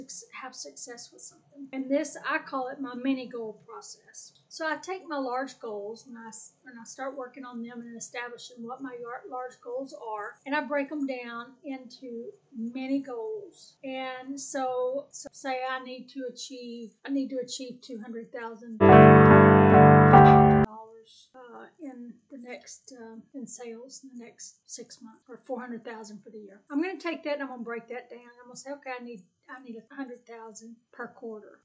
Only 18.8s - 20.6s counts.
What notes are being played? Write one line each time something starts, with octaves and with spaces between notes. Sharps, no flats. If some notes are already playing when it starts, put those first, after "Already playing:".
Already playing: G2 E4 A4
D3 A3
G2
D3 A3
D2 G4